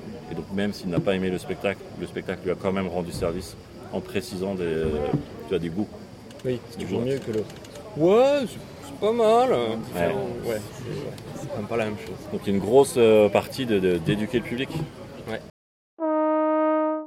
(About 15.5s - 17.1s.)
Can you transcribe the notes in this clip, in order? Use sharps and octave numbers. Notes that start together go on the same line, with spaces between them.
D#4